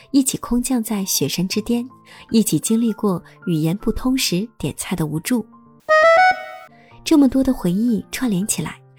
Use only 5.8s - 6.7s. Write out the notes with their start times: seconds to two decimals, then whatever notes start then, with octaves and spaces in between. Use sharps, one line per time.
5.90 D#5
6.03 E5
6.17 F#5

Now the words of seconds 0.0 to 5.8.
一起空降在雪山之巅，一起经历过语言不通时点菜的无助。